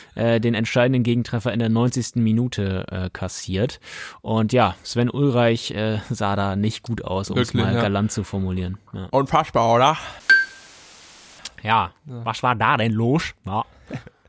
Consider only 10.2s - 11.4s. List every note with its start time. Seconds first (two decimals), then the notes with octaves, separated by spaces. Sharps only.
10.30 G6